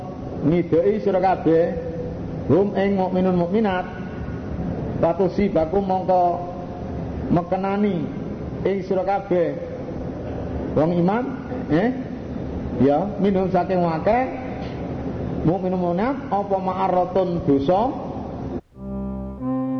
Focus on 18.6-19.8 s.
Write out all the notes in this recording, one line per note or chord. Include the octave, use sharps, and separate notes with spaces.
C2 G3
C3 C4